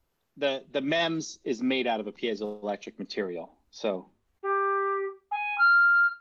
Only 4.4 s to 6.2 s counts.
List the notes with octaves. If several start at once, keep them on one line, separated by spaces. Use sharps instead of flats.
G4
G#5
F6